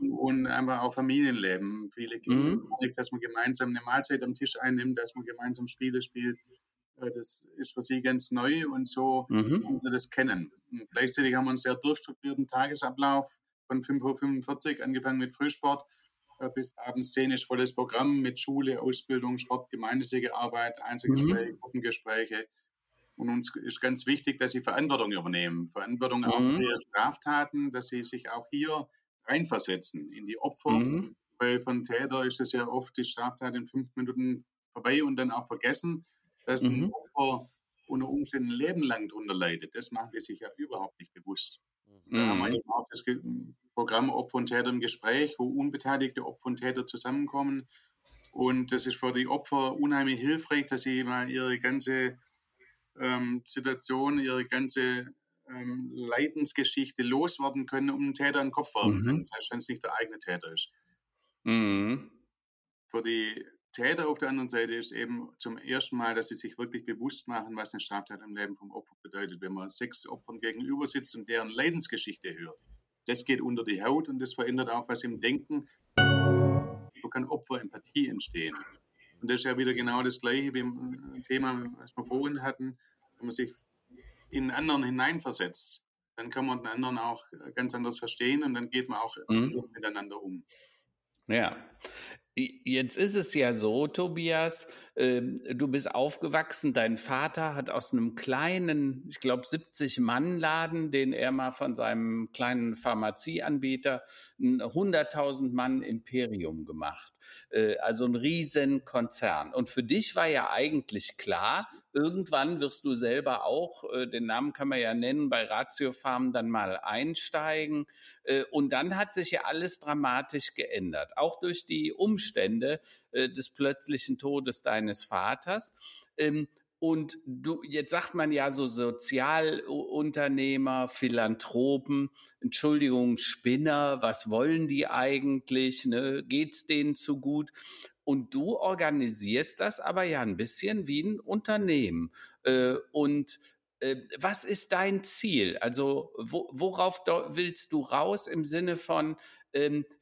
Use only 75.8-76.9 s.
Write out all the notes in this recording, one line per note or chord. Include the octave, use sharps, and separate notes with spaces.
G#2 C#3 A3 A#3 F#4 C#5 F#5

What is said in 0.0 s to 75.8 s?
Ähm, und einfach auch Familienleben. Viele Kinder mhm. nicht, dass man gemeinsam eine Mahlzeit am Tisch einnimmt, dass man gemeinsam Spiele spielt. Äh, das ist für sie ganz neu und so mhm. haben sie das kennen. Und gleichzeitig haben wir einen sehr durchstrukturierten Tagesablauf von 5.45 Uhr, angefangen mit Frühsport, äh, bis abends szenisch volles Programm mit Schule, Ausbildung, Sport, gemeinnützige Arbeit, Einzelgespräche, mhm. Gruppengespräche. Und uns ist ganz wichtig, dass sie Verantwortung übernehmen. Verantwortung auch für ihre Straftaten, dass sie sich auch hier reinversetzen in die Opfer. Mhm. Weil von Täter ist es ja oft die Straftat in fünf Minuten vorbei und dann auch vergessen, dass mhm. ein Opfer unter Umständen ein Leben lang drunter leidet. Das machen die sich ja überhaupt nicht bewusst. Mhm. Da haben wir auch das Programm Opfer und Täter im Gespräch, wo unbeteiligte Opfer und Täter zusammenkommen. Und das ist für die Opfer unheimlich hilfreich, dass sie mal ihre ganze ähm, Situation, ihre ganze ähm, Leidensgeschichte loswerden können, um einen Täter in den Kopf werfen mhm. können, selbst wenn es nicht der eigene Täter ist. Mhm. Für die Täter auf der anderen Seite ist eben zum ersten Mal, dass sie sich wirklich bewusst machen, was eine Straftat im Leben vom Opfer bedeutet. Wenn man sechs Opfern gegenüber sitzt und deren Leidensgeschichte hört, das geht unter die Haut und das verändert auch was im Denken.